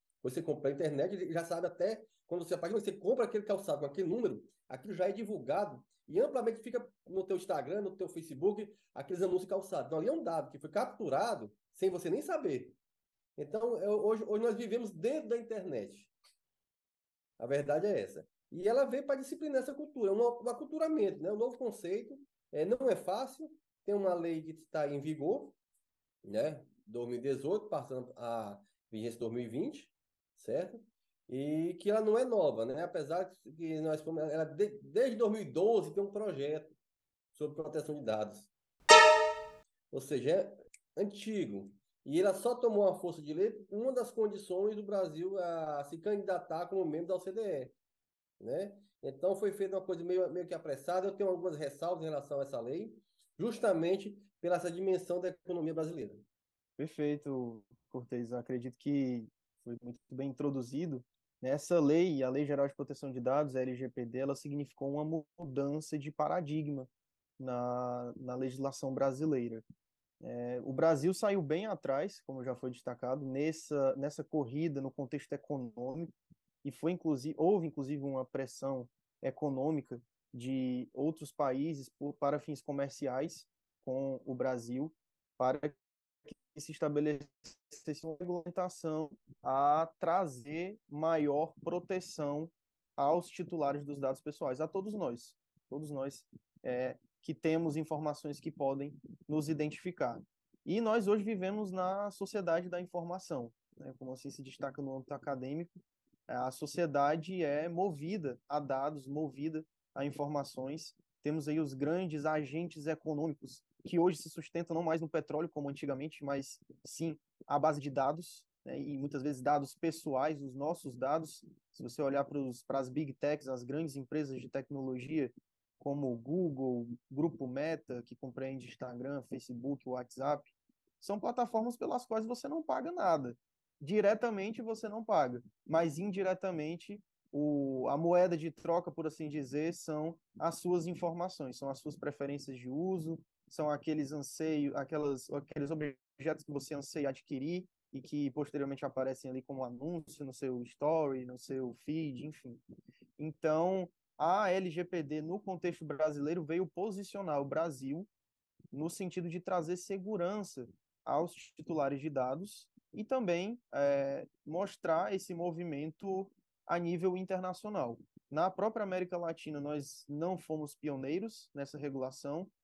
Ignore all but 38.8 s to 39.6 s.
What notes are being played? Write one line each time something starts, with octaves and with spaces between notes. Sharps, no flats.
A4 D#5 A#5